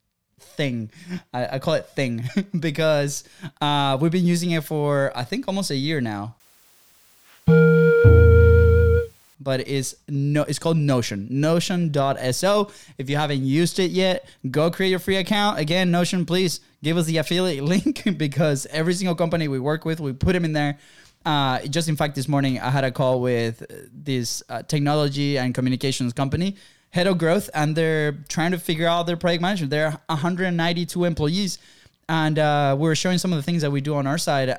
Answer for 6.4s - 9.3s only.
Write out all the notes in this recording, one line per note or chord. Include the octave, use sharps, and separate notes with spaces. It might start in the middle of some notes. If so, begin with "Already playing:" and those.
E3 A#4
E2 A2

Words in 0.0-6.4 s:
thing. I, I call it thing because uh, we've been using it for I think almost a year now.